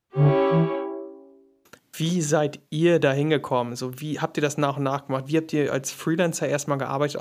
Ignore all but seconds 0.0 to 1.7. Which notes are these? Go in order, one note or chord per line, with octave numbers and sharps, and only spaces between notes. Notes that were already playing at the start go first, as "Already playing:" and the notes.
D3 C#4 E4 G4 C#5
E3